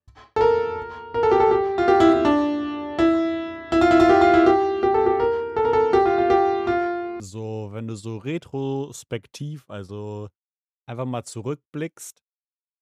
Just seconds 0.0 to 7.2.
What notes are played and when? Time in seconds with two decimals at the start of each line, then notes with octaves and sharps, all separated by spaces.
0.36 A4
0.41 A#4
1.14 A#4
1.23 A4
1.31 G4
1.40 A4
1.51 G4
1.78 F4
1.88 G4
2.00 E4
2.13 E4
2.25 D4
2.99 E4
3.72 E4
3.81 F4
3.91 E4
4.00 F4
4.09 G4
4.21 F4
4.34 E4
4.46 G4
4.83 G4
4.94 A4
5.06 G4
5.20 A#4
5.56 A4
5.65 A#4
5.73 A4
5.93 G4
6.05 F4
6.18 F4
6.30 G4
6.67 F4